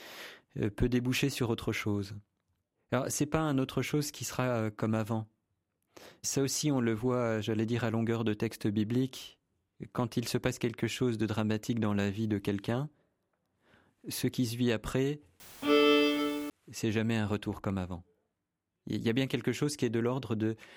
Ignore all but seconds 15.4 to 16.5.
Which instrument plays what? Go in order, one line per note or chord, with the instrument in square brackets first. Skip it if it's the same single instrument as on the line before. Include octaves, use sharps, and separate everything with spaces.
[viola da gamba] D4 A4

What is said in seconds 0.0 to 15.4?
peut déboucher sur autre chose. Alors, c'est pas un autre chose qui sera comme avant. Ça aussi, on le voit, j'allais dire, à longueur de texte biblique. Quand il se passe quelque chose de dramatique dans la vie de quelqu'un, ce qui se vit après,